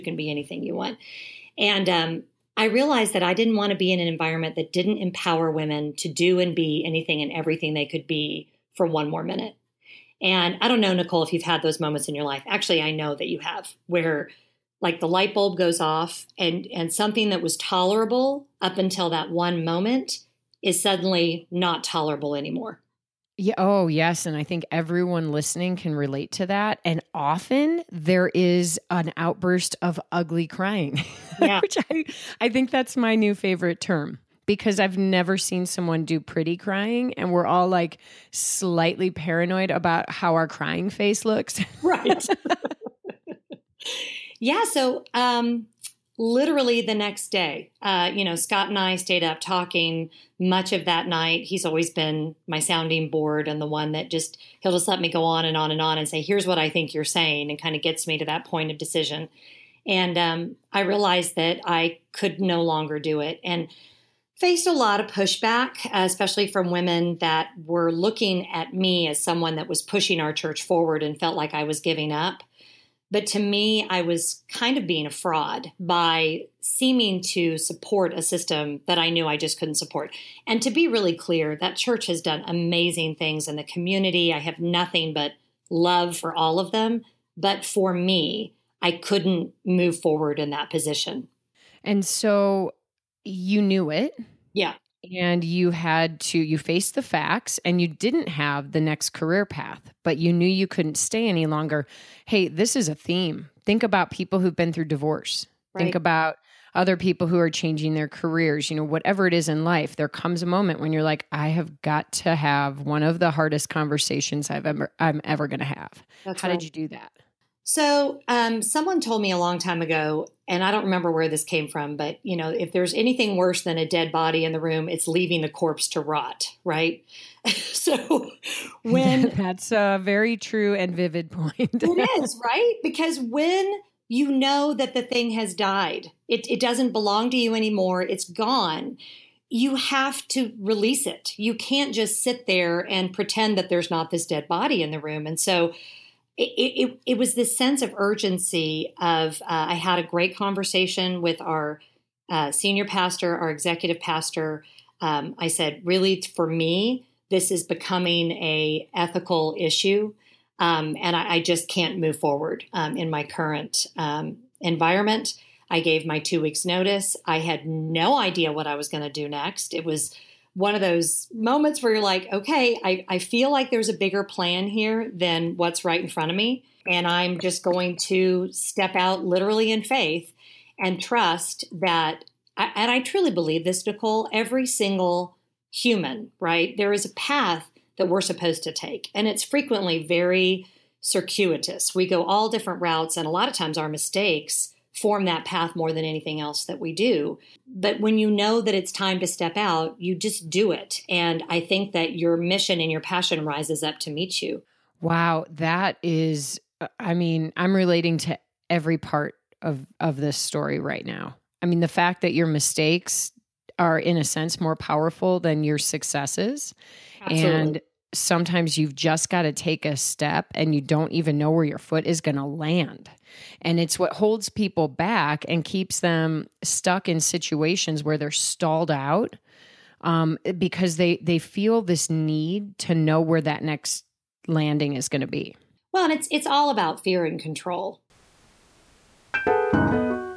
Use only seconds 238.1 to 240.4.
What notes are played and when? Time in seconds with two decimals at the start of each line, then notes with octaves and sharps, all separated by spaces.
239.34 G6 D7 E7
239.47 G#4 A4 B4 F#5 A5
239.73 C#2 F#2 A2 E3 D#4 F#6
239.91 B3 A4 D#5
240.10 F#4